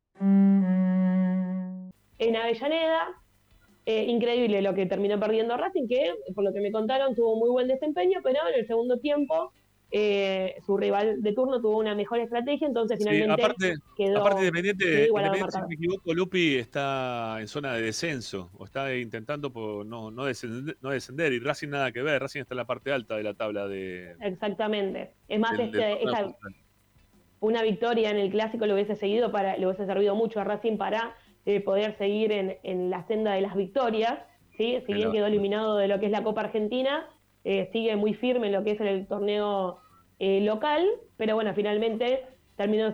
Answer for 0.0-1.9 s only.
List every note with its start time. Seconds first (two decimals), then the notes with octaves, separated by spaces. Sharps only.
0.18 G3
0.65 F#3